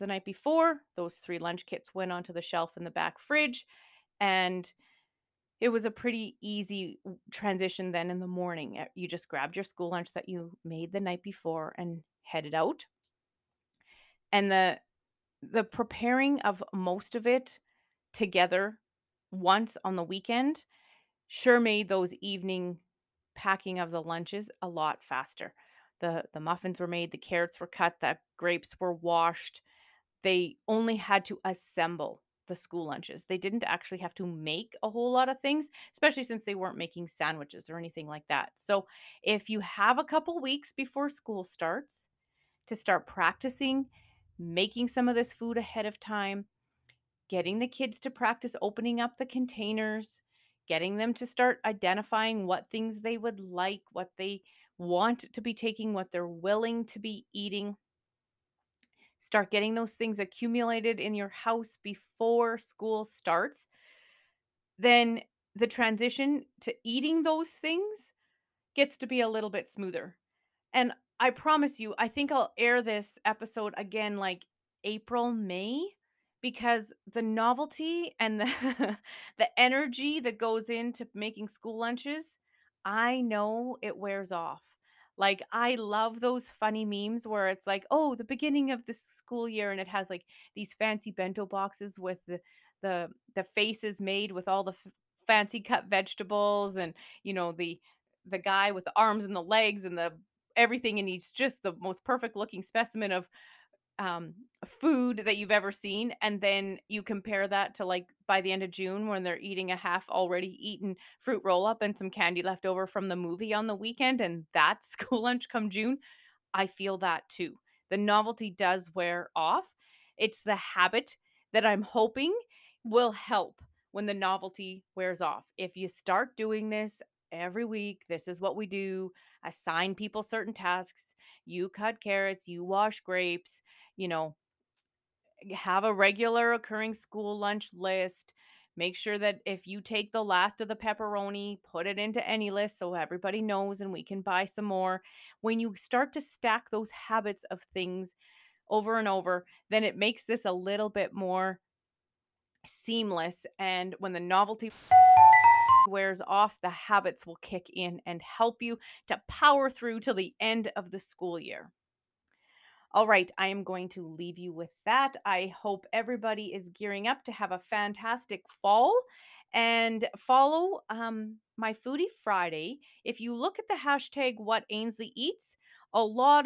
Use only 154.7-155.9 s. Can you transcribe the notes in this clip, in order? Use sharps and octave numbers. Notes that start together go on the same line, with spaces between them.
F#5
A5
B6
A#5
C6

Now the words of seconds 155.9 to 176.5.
wears off, the habits will kick in and help you to power through till the end of the school year. All right, I am going to leave you with that. I hope everybody is gearing up to have a fantastic fall and follow um, my Foodie Friday. If you look at the hashtag What Ainsley Eats, a lot